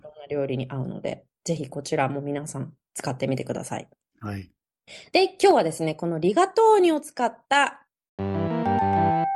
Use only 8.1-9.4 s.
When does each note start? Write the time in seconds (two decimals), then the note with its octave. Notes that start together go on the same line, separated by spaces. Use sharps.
8.19 G2
8.35 E3
8.51 A#3
8.66 G2 G5
8.79 G2 A5
8.93 E3 G5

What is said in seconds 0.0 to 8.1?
ろんな料理に合うので、ぜひこちらも皆さん使ってみてください。はい。で、今日はですね、このリガトーニを使った